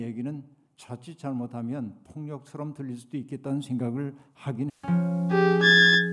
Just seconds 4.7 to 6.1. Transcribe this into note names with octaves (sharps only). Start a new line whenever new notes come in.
F3 C#4
G4 G#4
G#6 A6